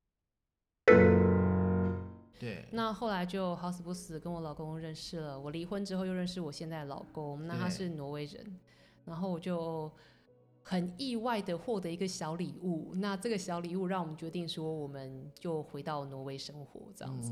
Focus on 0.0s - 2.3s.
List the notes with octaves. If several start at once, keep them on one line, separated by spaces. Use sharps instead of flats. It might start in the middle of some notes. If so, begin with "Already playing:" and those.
F#1 A#2 A4 B4 B6